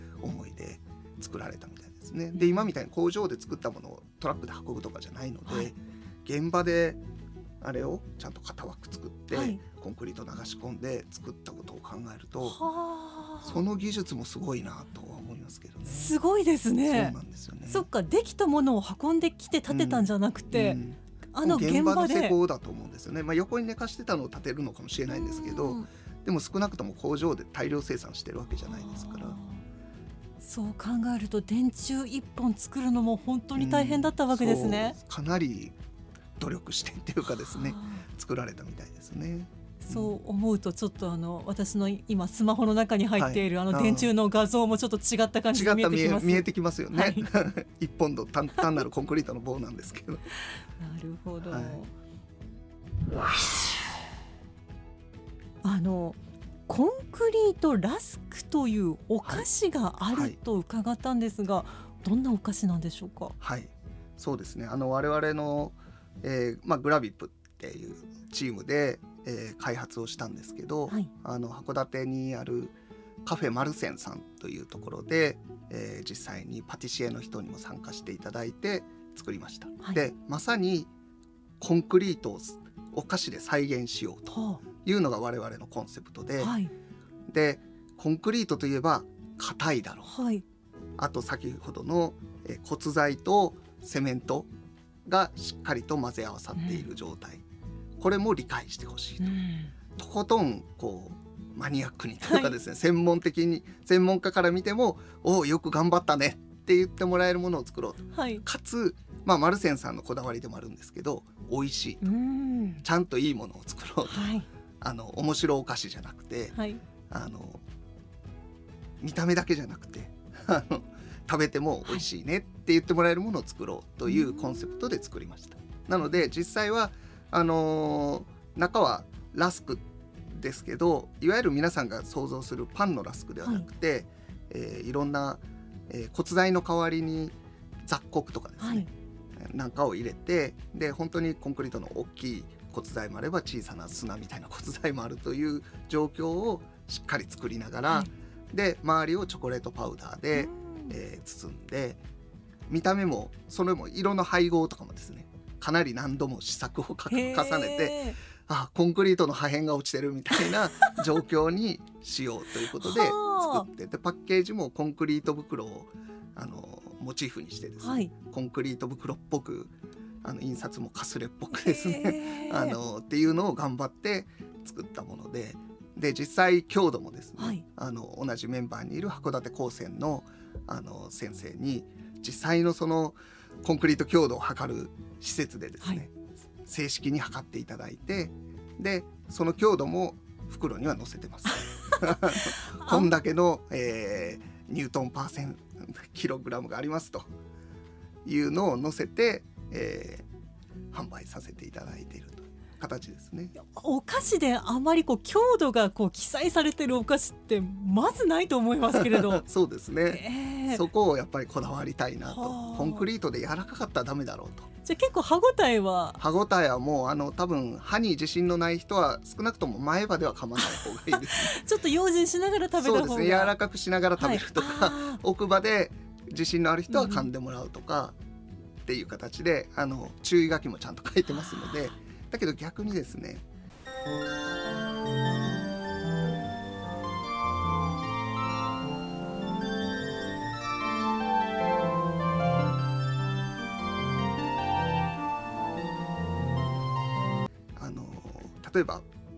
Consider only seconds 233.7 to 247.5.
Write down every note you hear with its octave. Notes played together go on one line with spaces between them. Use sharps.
C4 A#6
D3 A6
F6
D3 G6
F3 F6
A3 G6
D4
C3 A#6
F3 A6
G3 G6
D4 G6
E2 A6
E3 A6
A#3
G2
G2
F3
A#3 C6
D4 D6
F2
E3
C4 D6
C6
A2 A#5
A2
E6
F3
F6
C4 F6
D3
D3
G3
A3 A6
C4 G6
G2 A#6
D3 A6
D4 A#6
A#2 A6
E6
A#2 D6
A3 C6
A3 A5
G2 G5
G2 E5
F3 C5
E3
F2
F2 D5
C3 F5
D4 E6
C3 G6
C3 A6
G3
G3 G6
A#3 D6
F2 C6
C3 C6
A#3 A#5
D4 A5
F2 G5
E3 A5
A#3
D4
A2
E3
F3 A#5
A#3
F2
C3
C4 C6
A#2 C6
A#2 A#5
G3 A#5